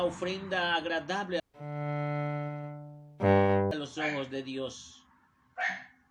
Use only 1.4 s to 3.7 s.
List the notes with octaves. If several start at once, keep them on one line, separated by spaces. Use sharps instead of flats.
D3
G2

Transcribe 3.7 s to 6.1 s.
a los ojos de Dios,